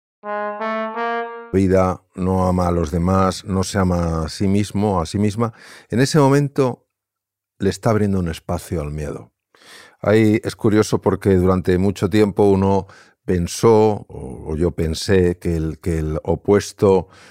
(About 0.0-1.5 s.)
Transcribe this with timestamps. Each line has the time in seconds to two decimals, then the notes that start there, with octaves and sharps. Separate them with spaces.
0.25 G#3
0.60 A3
0.96 A#3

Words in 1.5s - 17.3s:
vida, no ama a los demás, no se ama a sí mismo, a sí misma, en ese momento le está abriendo un espacio al miedo. Ahí es curioso porque durante mucho tiempo uno pensó, o, yo pensé, que el, que el opuesto